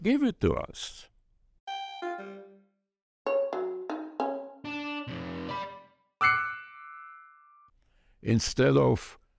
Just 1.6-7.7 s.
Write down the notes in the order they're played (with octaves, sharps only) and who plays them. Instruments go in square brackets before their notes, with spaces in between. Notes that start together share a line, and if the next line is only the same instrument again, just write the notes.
[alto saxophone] G5
F4
G3
[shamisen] C#5
F#3
D#4
C#4
[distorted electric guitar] D4
F2 C3
D5 B5
[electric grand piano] D6 E6 F#6 C7 C#7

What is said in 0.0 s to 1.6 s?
give it to us?